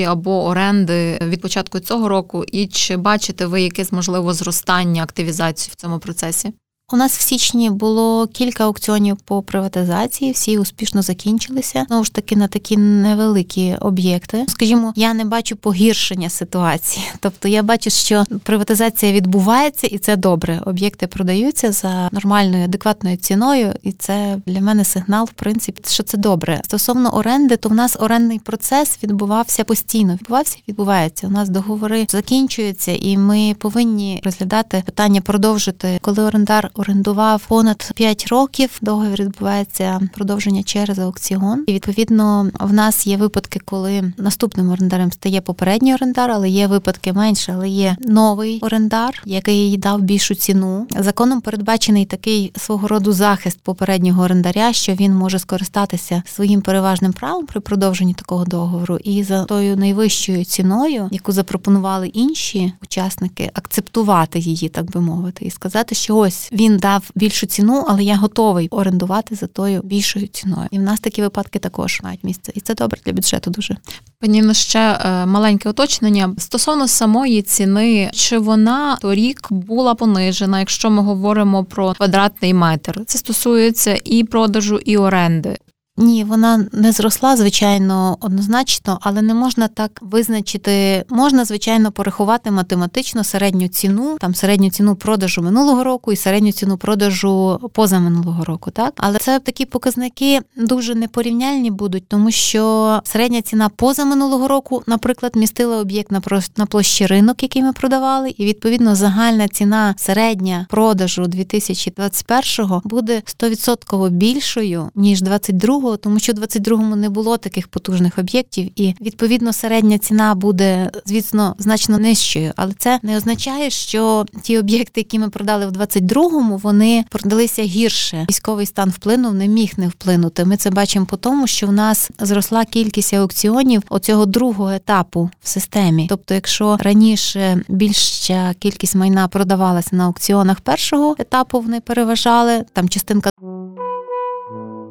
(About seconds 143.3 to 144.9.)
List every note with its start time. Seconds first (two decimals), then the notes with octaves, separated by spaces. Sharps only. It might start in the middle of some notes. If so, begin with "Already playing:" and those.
143.41 F#3
143.77 B4
144.09 B4
144.49 A2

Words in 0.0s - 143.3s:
або оренди від початку цього року, і чи бачите ви якесь можливо зростання активізації в цьому процесі? У нас в січні було кілька аукціонів по приватизації, всі успішно закінчилися. Знову ж таки на такі невеликі об'єкти. Скажімо, я не бачу погіршення ситуації. Тобто я бачу, що приватизація відбувається, і це добре. Об'єкти продаються за нормальною, адекватною ціною, і це для мене сигнал, в принципі, що це добре. Стосовно оренди, то в нас орендний процес відбувався постійно. Відбувався відбувається. У нас договори закінчуються, і ми повинні розглядати питання продовжити, коли орендар орендував понад 5 років. Договір відбувається продовження через аукціон. І відповідно в нас є випадки, коли наступним орендарем стає попередній орендар, але є випадки менше, але є новий орендар, який дав більшу ціну. Законом передбачений такий свого роду захист попереднього орендаря, що він може скористатися своїм переважним правом при продовженні такого договору, і за тою найвищою ціною, яку запропонували інші учасники, акцептувати її, так би мовити, і сказати, що ось він він дав більшу ціну, але я готовий орендувати за тою більшою ціною. І в нас такі випадки також мають місце, і це добре для бюджету. Дуже Пані ну, ще е, маленьке уточнення стосовно самої ціни, чи вона торік була понижена, якщо ми говоримо про квадратний метр. Це стосується і продажу, і оренди. Ні, вона не зросла, звичайно, однозначно, але не можна так визначити. Можна, звичайно, порахувати математично середню ціну, там середню ціну продажу минулого року і середню ціну продажу позаминулого року. Так, але це такі показники дуже непорівняльні будуть, тому що середня ціна позаминулого року, наприклад, містила об'єкт на площі ринок, який ми продавали, і відповідно загальна ціна середня продажу 2021 буде 100% більшою ніж 22 було, тому що в 22-му не було таких потужних об'єктів, і відповідно середня ціна буде, звісно, значно нижчою. Але це не означає, що ті об'єкти, які ми продали в 22-му, вони продалися гірше. Військовий стан вплинув, не міг не вплинути. Ми це бачимо по тому, що в нас зросла кількість аукціонів оцього другого етапу в системі. Тобто, якщо раніше більша кількість майна продавалася на аукціонах першого етапу, вони переважали там частинка